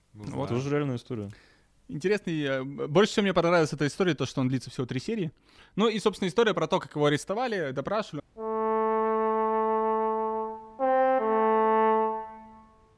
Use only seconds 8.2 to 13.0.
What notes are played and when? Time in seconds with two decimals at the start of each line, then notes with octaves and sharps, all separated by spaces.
8.38 A3
10.80 C4
11.20 A3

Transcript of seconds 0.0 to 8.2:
Ну, вот, тоже реальная история. Интересный. Э, больше всего мне понравилась эта история, то, что он длится всего три серии. Ну и, собственно, история про то, как его арестовали, допрашивали.